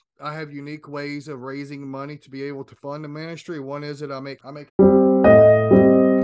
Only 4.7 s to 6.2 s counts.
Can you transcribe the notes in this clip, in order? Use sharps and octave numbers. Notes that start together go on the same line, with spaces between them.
G3 C4
A2 D#5
G3 C4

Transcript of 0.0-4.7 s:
I have unique ways of raising money to be able to fund the ministry. One is that I make I make